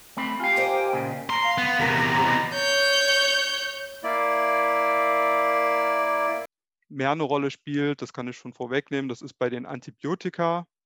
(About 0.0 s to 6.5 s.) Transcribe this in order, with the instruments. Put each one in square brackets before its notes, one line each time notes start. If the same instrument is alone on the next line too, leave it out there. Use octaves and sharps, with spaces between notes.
[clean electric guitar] A3 C4 B5
[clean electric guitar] F4 F5 [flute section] G4 G5 G#5
[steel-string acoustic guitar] A#4 C5 D#5
[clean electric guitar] A#2 C#3
[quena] A#5 [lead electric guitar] C6
[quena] F5
[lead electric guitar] B3
[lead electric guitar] E2 C3 [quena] A#4
[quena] A#5
[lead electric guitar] B2 E3
[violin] C#5 G6
[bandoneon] A#3 E4 D5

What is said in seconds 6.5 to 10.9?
mehr eine Rolle spielt, das kann ich schon vorwegnehmen, das ist bei den Antibiotika